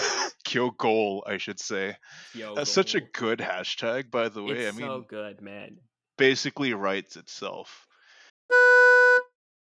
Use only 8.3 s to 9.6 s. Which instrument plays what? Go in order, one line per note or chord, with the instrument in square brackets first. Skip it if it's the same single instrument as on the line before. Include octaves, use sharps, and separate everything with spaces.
[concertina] B4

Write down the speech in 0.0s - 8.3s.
Kyogol, I should say. That's such a good hashtag, by the way. It's I mean, so good, man. basically writes itself.